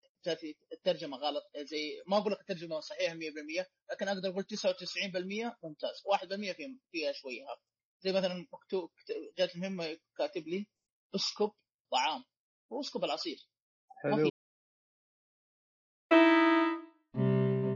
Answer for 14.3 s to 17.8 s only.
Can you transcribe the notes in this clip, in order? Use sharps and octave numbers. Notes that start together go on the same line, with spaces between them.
D#4 E4
C3 G3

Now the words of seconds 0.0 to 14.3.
جاتي الترجمة غلط زي ما أقول لك الترجمة صحيحة 100% لكن أقدر أقول 99% ممتاز. 1% فيها فيها شوية زي مثلا مكتوب جات مهمة كاتب لي اسكب طعام هو اسكب العصير. ما حلو.